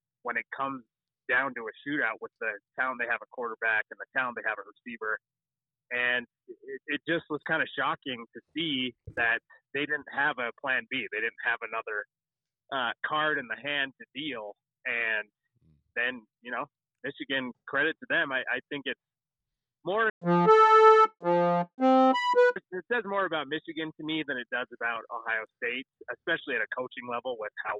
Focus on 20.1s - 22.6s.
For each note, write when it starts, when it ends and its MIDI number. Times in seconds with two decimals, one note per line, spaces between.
20.24 20.45 53
20.47 21.04 69
21.23 21.61 53
21.80 22.11 60
22.14 22.33 83
22.36 22.50 71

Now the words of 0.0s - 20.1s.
when it comes down to a shootout with the town they have a quarterback and the town they have a receiver. And it, it just was kind of shocking to see that they didn't have a plan B. They didn't have another uh, card in the hand to deal. And then, you know, Michigan, credit to them. I, I think it's more,